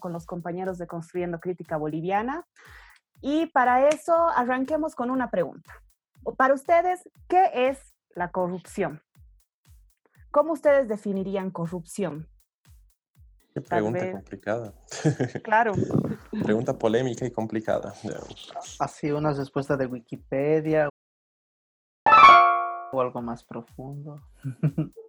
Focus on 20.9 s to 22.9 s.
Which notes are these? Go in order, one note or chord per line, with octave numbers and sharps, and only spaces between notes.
A5
E6
D6
C#6
F5